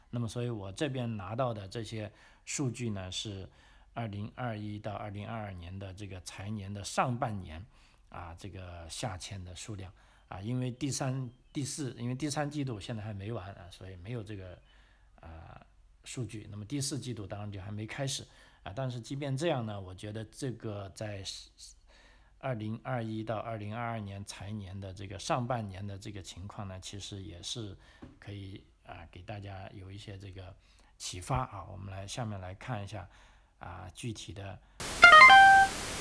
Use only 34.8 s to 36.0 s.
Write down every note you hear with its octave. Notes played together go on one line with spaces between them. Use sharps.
F5
D#5
C6
G5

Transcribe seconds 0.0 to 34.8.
那么，所以我这边拿到的这些数据呢，是二零二一到二零二二年的这个财年的上半年啊，这个下签的数量啊。因为第三、第四，因为第三季度现在还没完啊，所以没有这个啊数据。那么第四季度当然就还没开始啊。但是即便这样呢，我觉得这个在。二零二一到二零二二年财年的这个上半年的这个情况呢，其实也是可以啊给大家有一些这个启发啊。我们来下面来看一下啊具体的